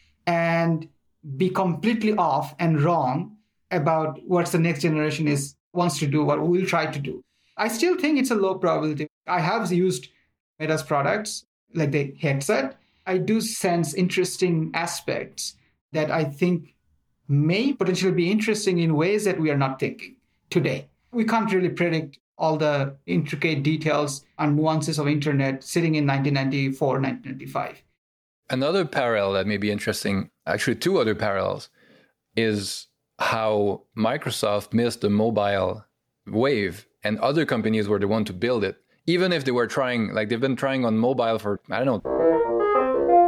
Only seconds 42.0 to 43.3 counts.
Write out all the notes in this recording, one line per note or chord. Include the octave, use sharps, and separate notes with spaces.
C2
E3
A#4
A#2
G#4
C4
C#2
F4